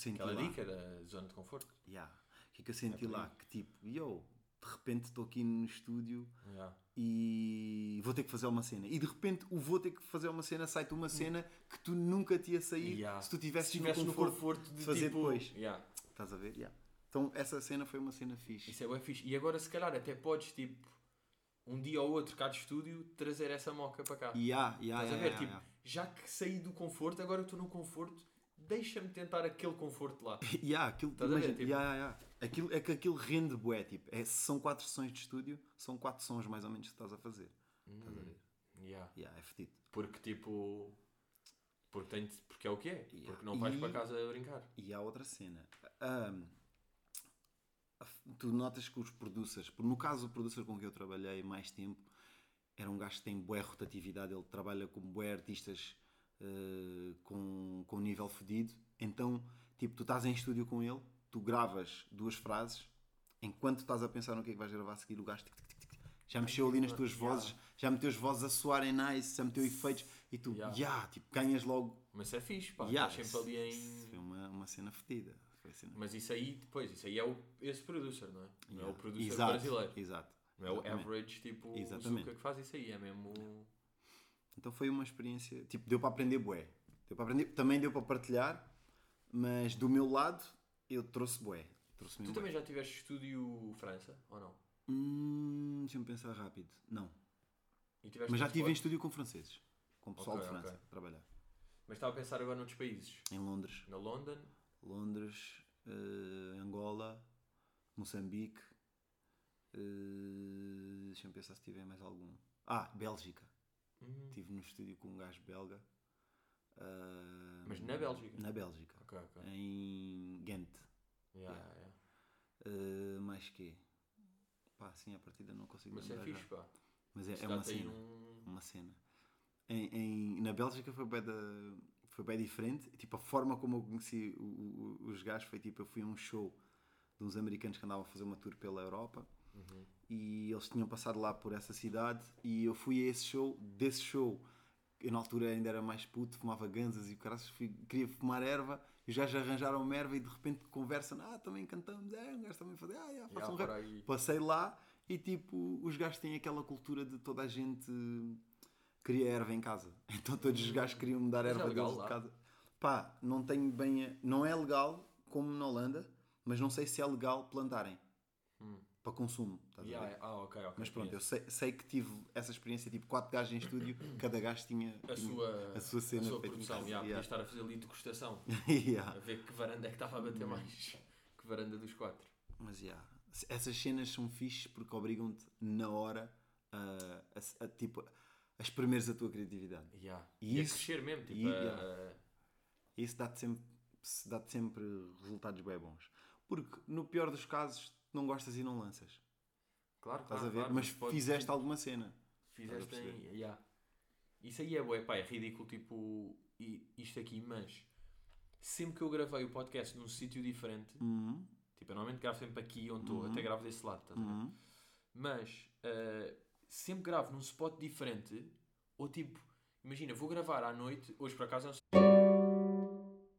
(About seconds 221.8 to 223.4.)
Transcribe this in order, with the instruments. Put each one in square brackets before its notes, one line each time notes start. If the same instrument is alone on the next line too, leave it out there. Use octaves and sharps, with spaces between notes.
[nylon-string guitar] G3 F#4 C#5 D5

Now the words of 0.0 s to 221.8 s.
senti. Aquela lá? dica da zona de conforto. Yeah. O que é que eu senti por lá? Que tipo, yo, de repente estou aqui no estúdio Yeah. e vou ter que fazer uma cena. E de repente o vou ter que fazer uma cena sai-te uma cena que tu nunca te ia sair Yeah. se tu tivesses Se no, tivesse conforto de de fazer tipo, depois. Yeah. Estás a ver? Yeah. Então essa cena foi uma cena fixe. Isso é bem fixe. E agora, se calhar, até podes, tipo, um dia ou outro cá de estúdio, trazer essa moca para cá. Yeah, yeah, Estás a yeah, ver? yeah, tipo, yeah. já que saí do conforto, agora estou no conforto, deixa-me tentar aquele conforto lá. Yeah, aquilo, Estás a ver, imagina, tipo? yeah, yeah. Aquilo, é que aquilo rende bué, tipo, é, são quatro sessões de estúdio, são quatro sons mais ou menos que estás a fazer. Estás a ver? Yeah. Yeah, é fedido. Porque, tipo. Porque, tem porque é o que é. Porque não vais E- para casa a brincar. E há outra cena. Ahm, tu notas que os producers, no caso o producer com quem eu trabalhei mais tempo, era um gajo que tem boa rotatividade, ele trabalha com bué artistas eh, com, com nível fedido. Então, tipo, tu estás em estúdio com ele, tu gravas duas frases, enquanto estás a pensar no que é que vais gravar a seguir, o gajo tic, tic, tic, tic, já mexeu ali nas tuas vozes, já meteu as vozes a soarem nice, já meteu efeitos e tu, Yeah. tipo, ganhas logo. Mas é fixe, pá. Yeah, sempre ali em. Foi uma, uma cena fedida. Foi a cena Mas isso aí, depois, isso aí é o, esse producer, não é? Não é o producer Exato, brasileiro. Exato. Não é o average, tipo, Exatamente. Zuka que faz isso aí. É mesmo. Então foi uma experiência, tipo, deu para aprender bué. Deu para aprender, também deu para partilhar, mas do meu lado eu trouxe bué. Trouxe Tu mesmo também já tiveste estúdio França, ou não? bué. Hum, deixa-me pensar rápido. Não. Mas já estive em estúdio com franceses. Com pessoal Ok, de França, ok. a trabalhar. Mas estava a pensar agora noutros países. Em Londres. Na London, Londres, eh, Angola, Moçambique. eh, deixa-me pensar se tiver mais algum. Ah, Bélgica. Uhum. Estive no estúdio com um gajo belga. Ah, mas na Bélgica. Na Bélgica. Ok, ok. Em Ghent. Yeah, Yeah. yeah. Uh, mais que Pá, assim a partida não consigo Mas é lembrar fixe, já. pá. Mas é, é uma cena. um- Uma cena. Em, em- na Bélgica foi bem, da, foi bem diferente. Tipo, a forma como eu conheci o- o- os gajos foi tipo, eu fui a um show de uns americanos que andavam a fazer uma tour pela Europa Uhum. e eles tinham passado lá por essa cidade e eu fui a esse show, desse show eu na altura ainda era mais puto, fumava ganzas e o cara queria fumar erva e os gajos arranjaram uma erva e de repente conversam, ah, também cantamos, é, um gajo também fazia, ah, yeah, faço Yeah, um rap. Passei lá e tipo, os gajos têm aquela cultura de toda a gente queria erva em casa. Então todos os gajos queriam me dar é erva legal deles lá? de casa. Pá, não tenho bem. a- Não é legal como na Holanda, mas não sei se é legal plantarem para consumo. Hum. Yeah, ver? ah, ok, ok. Mas pronto, eu sei, sei que tive essa experiência, tipo, quatro gajos em estúdio, cada gajo tinha, a tinha sua, a sua cena a sua produção. Yeah, Yeah. Estar a fazer ali degustação. Yeah. A ver que varanda é que estava a bater mais. Que varanda dos quatro. Mas yeah, essas cenas são fixes porque obrigam-te na hora a, a, a, tipo, a exprimeres a tua criatividade. Yeah. E E, isso- a crescer mesmo. Tipo, e- a- yeah. Isso dá-te sempre, dá sempre resultados bem bons. Porque no pior dos casos, não gostas e não lanças. Claro, Estás claro, a ver? claro, mas fizeste alguma cena. Fizeste em. Yeah. Isso aí é bué, pá, é ridículo, tipo, isto aqui, mas sempre que eu gravei o podcast num sítio diferente, Uhum. tipo, eu normalmente gravo sempre aqui onde estou, até gravo desse lado, estás a ver? Uhum. Mas eh, sempre gravo num spot diferente, ou tipo, imagina, vou gravar à noite, hoje por acaso